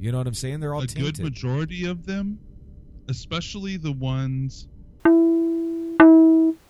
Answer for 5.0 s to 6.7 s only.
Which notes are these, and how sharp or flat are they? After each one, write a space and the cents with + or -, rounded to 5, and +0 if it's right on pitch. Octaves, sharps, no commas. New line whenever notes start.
E4 +10
E4 -35